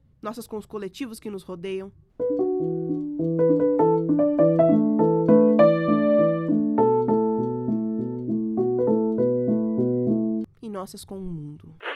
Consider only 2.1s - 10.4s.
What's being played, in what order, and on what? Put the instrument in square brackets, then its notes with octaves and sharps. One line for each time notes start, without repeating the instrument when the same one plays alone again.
[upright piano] B4
D4
F#4
E3
D4
E3
B4
D4
B4
E3 A4
D4
D5
E3 D5
E5
A3 D4
E3 A4
A3 D4 B4
E3 D5
A3 D4
E3
A3 D4
B2 A4
A3 E4 A4
B2
A3 E4
B2
A3 E4
B2 F#4
B4
A3 E4 A4
B2 B4
A3 E4
B2
A3 E4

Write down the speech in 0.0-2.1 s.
nossas com os coletivos que nos rodeiam